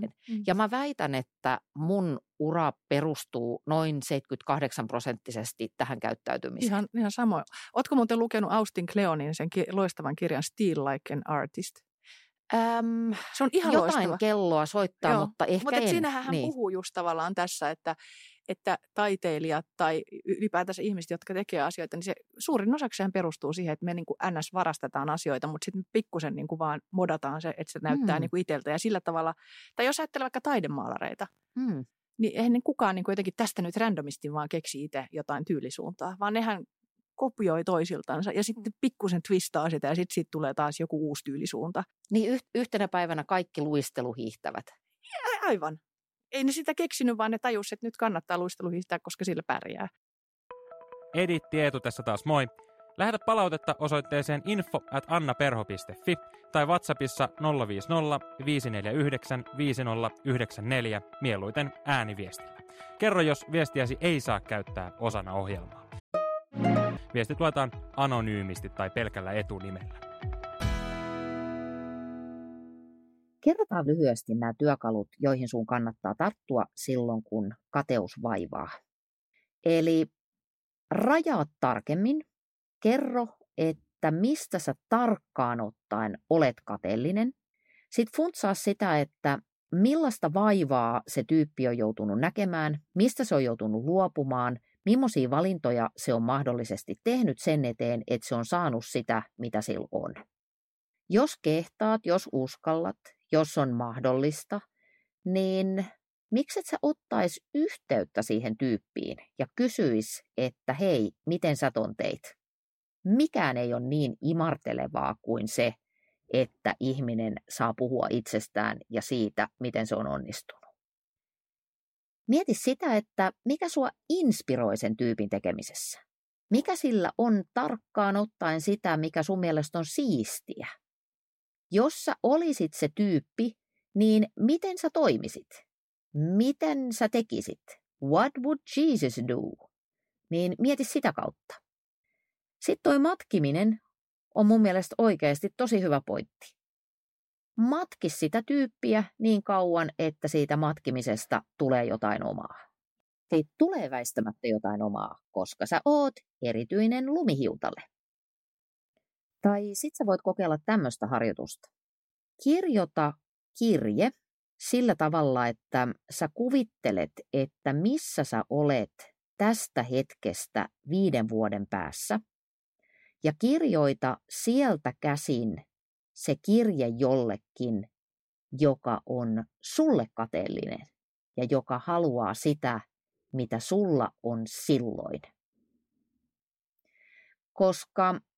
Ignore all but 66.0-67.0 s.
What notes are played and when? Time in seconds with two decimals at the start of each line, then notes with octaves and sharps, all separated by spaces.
66.14 D#5
66.51 A#2 F3 G#3 C#4
66.64 F5
66.76 D#5